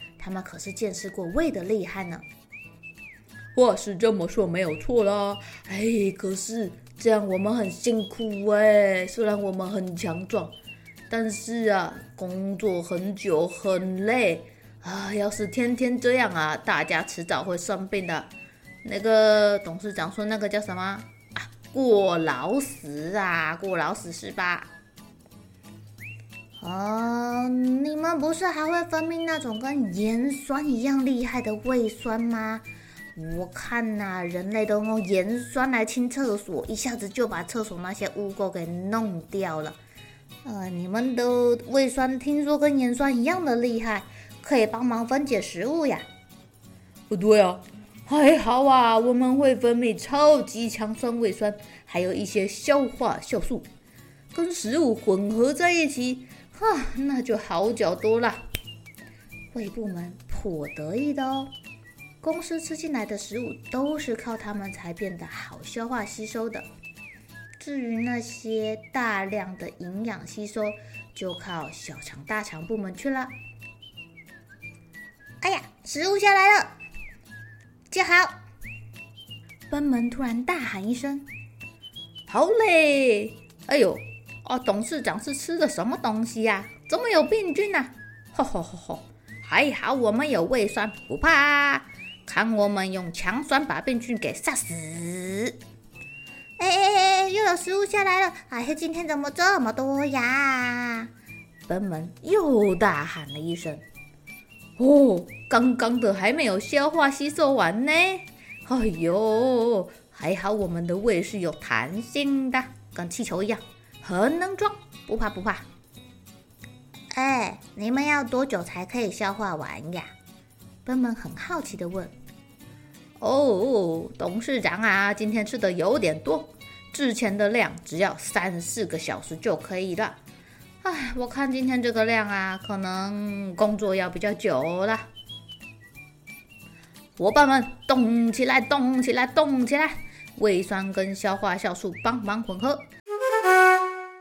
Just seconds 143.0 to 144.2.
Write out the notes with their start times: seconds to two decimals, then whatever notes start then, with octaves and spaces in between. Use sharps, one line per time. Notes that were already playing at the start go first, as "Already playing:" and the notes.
143.08 G#4
143.19 C5
143.31 A4
143.42 F#4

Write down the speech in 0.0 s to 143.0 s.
他们可是见识过胃的厉害呢。话是这么说没有错啦，哎，可是这样我们很辛苦哎。虽然我们很强壮，但是啊，工作很久很累啊。要是天天这样啊，大家迟早会生病的。那个董事长说那个叫什么啊？过劳死啊，过劳死是吧？啊，你们不是还会分泌那种跟盐酸一样厉害的胃酸吗？我看呐、人类都用盐酸来清厕所，一下子就把厕所那些污垢给弄掉了。呃，你们的胃酸听说跟盐酸一样的厉害，可以帮忙分解食物呀？不对啊，还好啊，我们会分泌超级强酸胃酸，还有一些消化酵素，跟食物混合在一起。啊，那就好嚼多了。胃部门颇得意的哦，公司吃进来的食物都是靠他们才变得好消化吸收的。至于那些大量的营养吸收，就靠小肠大肠部门去了。哎呀，食物下来了，接好！奔门突然大喊一声：“好嘞！”哎呦！哦，董事长是吃的什么东西呀？怎么有病菌呢？吼吼吼吼！还好我们有胃酸，不怕。看我们用强酸把病菌给杀死！哎哎哎，又有食物下来了！哎，今天怎么这么多呀？笨门又大喊了一声。哦，刚刚的还没有消化吸收完呢。哎呦，还好我们的胃是有弹性的，跟气球一样，很能装，不怕不怕。哎，你们要多久才可以消化完呀？笨笨很好奇地问。哦，董事长啊，今天吃的有点多，之前的量只要三四个小时就可以了。哎，我看今天这个量啊，可能工作要比较久了。伙伴们，动起来，动起来，动起来！胃酸跟消化酵素帮忙混合，